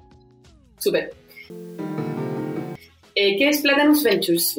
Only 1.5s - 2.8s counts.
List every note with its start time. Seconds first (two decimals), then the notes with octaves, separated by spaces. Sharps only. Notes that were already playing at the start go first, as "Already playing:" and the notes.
Already playing: F3 A3
1.78 D#3 G3
1.90 D#3
1.97 A#2 D3
2.17 C3
2.36 C3 D#3
2.56 D3 F3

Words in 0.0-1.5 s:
Súper.